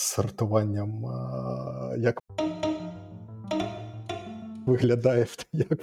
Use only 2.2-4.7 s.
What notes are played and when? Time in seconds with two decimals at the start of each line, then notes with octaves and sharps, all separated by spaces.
2.29 G2
2.39 D#4
2.46 F3
2.63 G2 D#4
2.80 F3
2.95 G2
3.11 A2
3.28 A2
3.44 G3
3.51 D#4
3.60 A2 F4
3.76 A2
3.93 A2
4.09 G2 F4
4.26 A3
4.42 A3